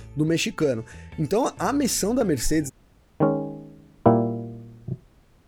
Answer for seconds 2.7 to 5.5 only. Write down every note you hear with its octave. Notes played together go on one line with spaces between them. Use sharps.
D#3 G#3 C#4
A#2 G3 A#3 E4